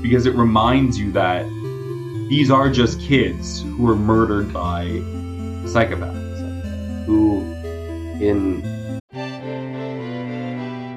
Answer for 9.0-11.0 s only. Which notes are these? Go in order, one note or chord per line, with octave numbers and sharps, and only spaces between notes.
C3 G4 D5 A5
C3 A3 D4 A4 C5
A3 D4 A4 C5 E5
B2 F4 B4 D5
D4 A4 C5 F5
G4 B4 E5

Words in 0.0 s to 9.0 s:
because it reminds you that these are just kids who were murdered by psychopaths. Who, in